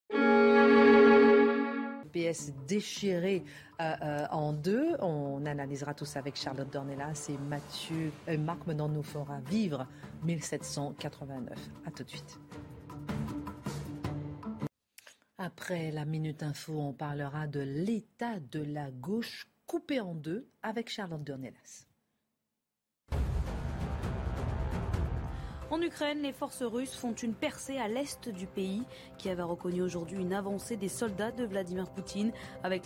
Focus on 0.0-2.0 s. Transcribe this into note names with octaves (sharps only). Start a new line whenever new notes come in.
A#3 C#4 G#4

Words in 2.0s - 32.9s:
PS déchiré euh, euh, en deux. On analysera tout ça avec Charlotte Dornelas et Mathieu, Marc Menon nous fera vivre 1789. À tout de suite. Après la Minute Info, on parlera de l'état de la gauche coupé en deux avec Charlotte Dornelas. En Ukraine, les forces russes font une percée à l'est du pays, qui avait reconnu aujourd'hui une avancée des soldats de Vladimir Poutine, avec